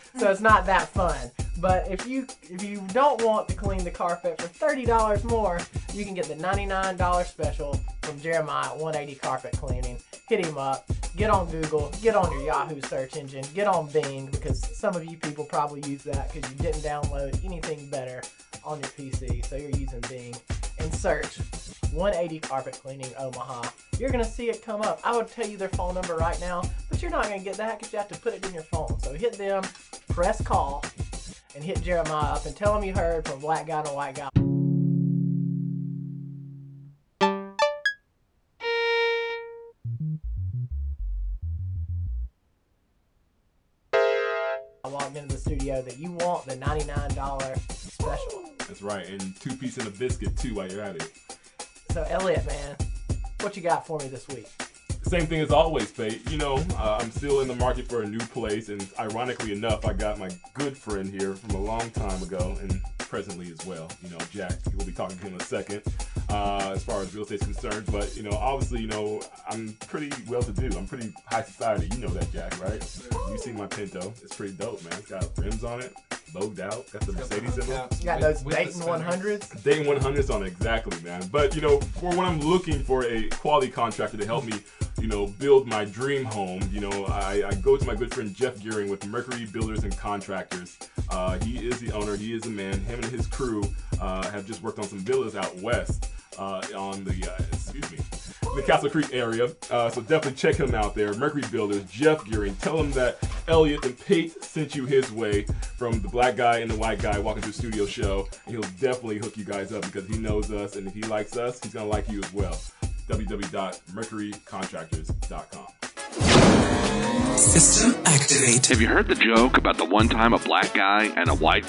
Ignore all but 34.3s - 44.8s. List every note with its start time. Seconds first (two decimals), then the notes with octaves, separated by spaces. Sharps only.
34.36 C#3 F3
37.21 G3 A5
37.59 D5 A5
37.85 G#6
38.61 A#4
39.85 A#2
40.00 D#3
40.24 A1
40.37 F#2
40.53 B2
40.71 C#2
40.99 F#1
41.43 E2
41.59 F#2
41.76 E2
41.89 F2
42.07 A#1
43.93 G#4 A#4 C5 E5